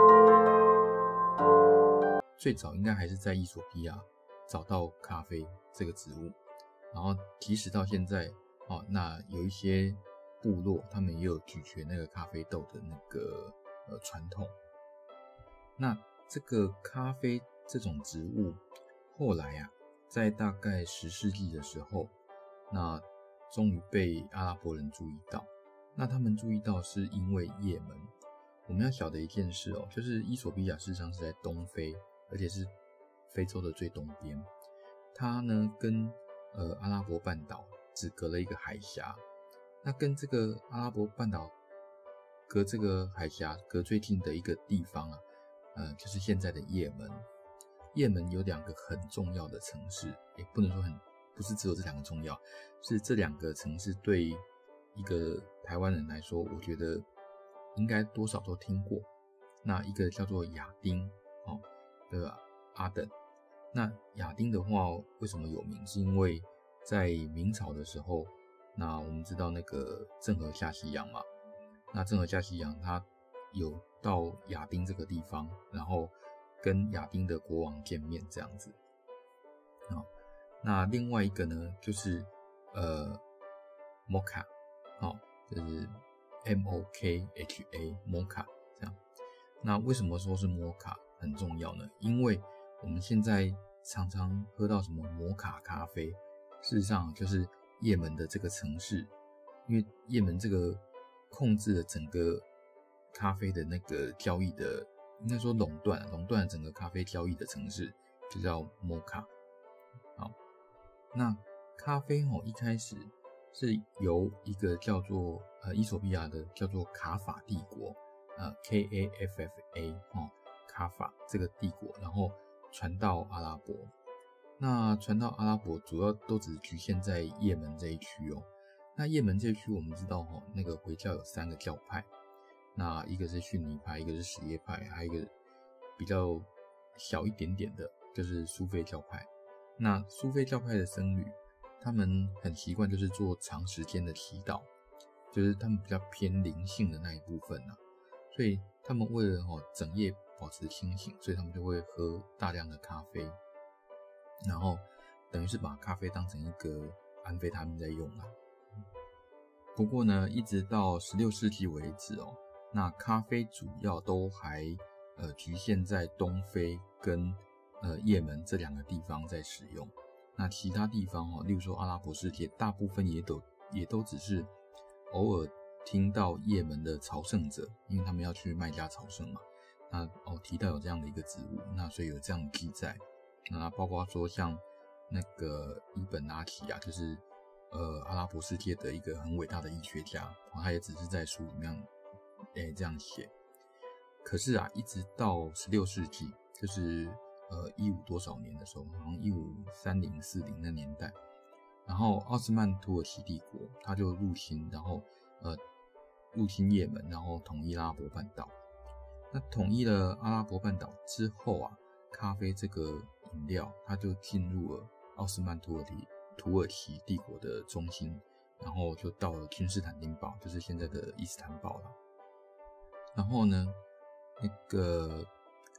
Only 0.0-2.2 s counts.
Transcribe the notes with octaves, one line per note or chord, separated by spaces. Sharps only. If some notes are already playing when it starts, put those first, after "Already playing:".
Already playing: A2 F3 F4
G4 A#4
A4 C5
C5 D#5
G2 D3 F3
G5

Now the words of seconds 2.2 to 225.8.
最早应该还是在伊索比亚找到咖啡这个植物，然后即使到现在，哦，那有一些部落他们也有咀嚼那个咖啡豆的那个呃传统。那这个咖啡这种植物，后来啊，在大概十世纪的时候，那终于被阿拉伯人注意到。那他们注意到是因为也门，我们要晓得一件事哦，就是伊索比亚事实上是在东非，而且是非洲的最东边。它呢跟呃阿拉伯半岛只隔了一个海峡，那跟这个阿拉伯半岛隔这个海峡隔最近的一个地方啊，呃就是现在的也门。也门有两个很重要的城市，也不能说很，不是只有这两个重要，是这两个城市对。一个台湾人来说，我觉得应该多少都听过。那一个叫做亚丁哦的阿等。那亚丁的话，为什么有名？是因为在明朝的时候，那我们知道那个郑和下西洋嘛。那郑和下西洋，他有到亚丁这个地方，然后跟亚丁的国王见面这样子。哦，那另外一个呢，就是呃，摩卡。好，就是 M O K H A 摩卡这样。那为什么说是摩卡很重要呢？因为我们现在常常喝到什么摩卡咖啡，事实上就是也门的这个城市，因为也门这个控制了整个咖啡的那个交易的，应该说垄断，垄断整个咖啡交易的城市，就叫摩卡。好，那咖啡哦，一开始是由一个叫做呃伊索比亚的叫做卡法帝国，呃 K A F F A 哦，卡法这个帝国，然后传到阿拉伯。那传到阿拉伯，主要都只局限在也门这一区哦。那也门这一区，我们知道哦，那个回教有三个教派，那一个是逊尼派，一个是什叶派，还有一个比较小一点点的，就是苏菲教派。那苏菲教派的僧侣，他们很习惯就是做长时间的祈祷，就是他们比较偏灵性的那一部分呐、啊。所以他们为了哦整夜保持清醒，所以他们就会喝大量的咖啡，然后等于是把咖啡当成一个安非他命在用啊。不过呢，一直到十六世纪为止哦，那咖啡主要都还呃局限在东非跟。呃，也门这两个地方在使用，那其他地方哦，例如说阿拉伯世界，大部分也都也都只是偶尔听到也门的朝圣者，因为他们要去麦加朝圣嘛。那哦提到有这样的一个植物，那所以有这样的记载。那包括说像那个伊本拉提啊，就是呃阿拉伯世界的一个很伟大的医学家，他也只是在书里面诶这样写。可是啊，一直到十六世纪，就是。呃，一五多少年的时候，好像一五三零四零那年代，然后奥斯曼土耳其帝国他就入侵，然后呃入侵也门，然后统一阿拉伯半岛。那统一了阿拉伯半岛之后啊，咖啡这个饮料，它就进入了奥斯曼土耳其土耳其帝国的中心，然后就到了君士坦丁堡，就是现在的伊斯坦堡了。然后呢，那个。